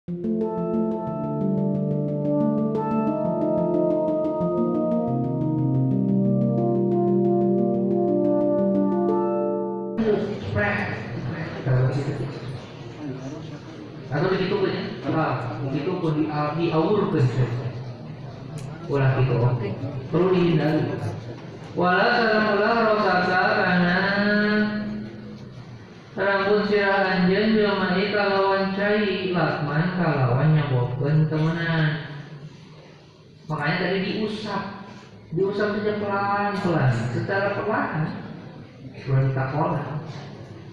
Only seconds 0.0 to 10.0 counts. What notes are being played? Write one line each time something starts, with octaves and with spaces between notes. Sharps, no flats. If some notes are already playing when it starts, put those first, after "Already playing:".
F3
A3
A4
F3
A3
A4
D3
D3
G3
D3
D3
D3
D4
D4
A3
A3
A4
A3
D#4
F3
D#4
F3
D#4
D#4
D#4
D#4
F3
A#3
D#4
A#3
C3
D#3
D#3
C3
C3
G3
G3
A#3
A#3
F4
G3
F4
G3
F4
G3
A#3
G3
F4
D4
D4
D4
G3
D4
F4
A4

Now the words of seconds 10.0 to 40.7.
dulu spray kalau gitu atau begitu pun ya? Begitu pun di diawurkan ulah itu perlu dihindari. Wala salamullah rosaka karena rambut sirah anjen jelmai kalawan cai lakman. Kalawan nyabokeun temenan. Makanya tadi diusap. Diusap saja pelan-pelan. Secara perlahan belum takola